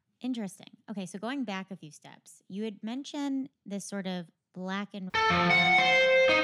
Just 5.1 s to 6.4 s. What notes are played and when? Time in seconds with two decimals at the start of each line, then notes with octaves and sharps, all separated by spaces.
5.15 A4
5.30 F3
5.50 F#5
5.78 C5
6.29 D#4